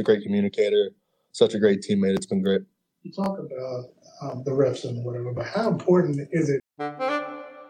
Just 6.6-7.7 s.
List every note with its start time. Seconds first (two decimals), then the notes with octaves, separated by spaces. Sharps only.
6.80 D3
7.00 C4
7.09 D4